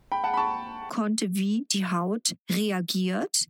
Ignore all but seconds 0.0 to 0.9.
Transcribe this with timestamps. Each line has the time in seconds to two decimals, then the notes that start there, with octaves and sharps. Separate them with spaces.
0.12 G5 B5
0.24 F#5 A5
0.34 B5
0.37 A5 C#6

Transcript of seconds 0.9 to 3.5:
konnte, wie die Haut reagiert.